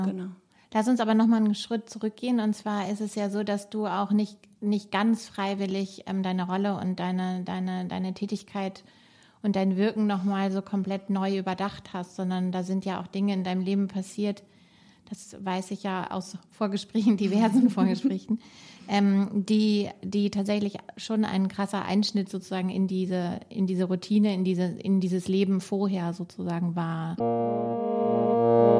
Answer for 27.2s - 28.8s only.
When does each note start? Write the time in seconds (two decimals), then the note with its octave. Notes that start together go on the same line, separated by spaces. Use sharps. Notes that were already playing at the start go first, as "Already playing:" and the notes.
Already playing: A#2 A#3
27.39 G#3
27.70 G#3
27.99 A#2
28.29 A#2
28.58 G#3